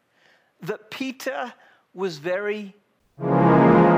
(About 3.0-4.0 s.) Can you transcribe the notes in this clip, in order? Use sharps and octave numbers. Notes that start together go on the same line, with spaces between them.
C#3 E3 F3 G#3 A#3